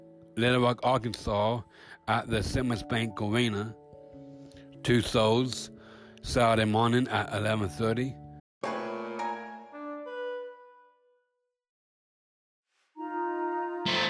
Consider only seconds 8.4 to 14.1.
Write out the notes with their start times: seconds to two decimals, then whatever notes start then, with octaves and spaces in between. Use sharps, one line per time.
8.64 A#2 A3 C4 G#4 B4 C#5
9.19 A#4 G#5
9.73 D4
10.06 B4
12.97 D#4 F4 A#5
13.86 A3 C4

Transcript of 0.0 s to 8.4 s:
Little Rock, Arkansas, at the Simmons Bank Arena. Two souls, Saturday morning at 11:30,